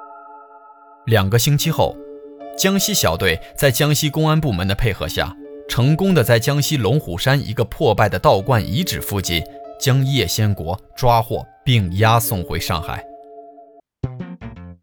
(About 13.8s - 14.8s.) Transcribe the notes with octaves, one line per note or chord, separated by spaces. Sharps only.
B2
F3 F#3 A#3 C4
B1 A2 A#3
F2